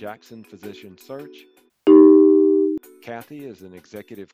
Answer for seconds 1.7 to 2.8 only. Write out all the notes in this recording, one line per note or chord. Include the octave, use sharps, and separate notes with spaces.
D#4 G4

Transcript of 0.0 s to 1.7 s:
Jackson Physician Search,